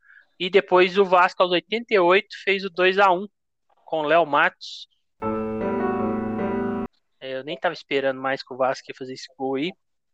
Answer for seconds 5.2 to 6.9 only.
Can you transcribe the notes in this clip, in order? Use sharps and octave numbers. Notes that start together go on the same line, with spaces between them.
A2 A4
G3 B3
F#4
A2
G3 B3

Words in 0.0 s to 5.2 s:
E depois o Vasco aos 88 fez o 2 a 1 com o Léo Matos.